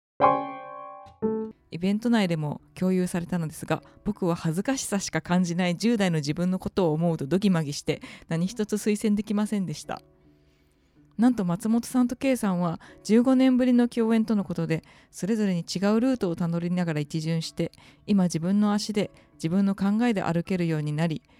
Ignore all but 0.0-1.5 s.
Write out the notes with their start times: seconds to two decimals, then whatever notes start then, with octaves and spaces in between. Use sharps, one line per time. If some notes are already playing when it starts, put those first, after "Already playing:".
0.20 C5 D5 G5 G#5 C6 C#6
1.22 A3